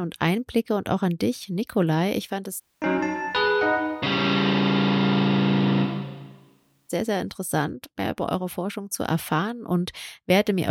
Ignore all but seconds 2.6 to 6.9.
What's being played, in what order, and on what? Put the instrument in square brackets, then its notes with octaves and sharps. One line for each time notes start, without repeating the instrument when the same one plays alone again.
[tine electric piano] F#3 C#4 D#4
A5
G#4 B4
D#4 D#5 F#5
[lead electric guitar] C#3 G3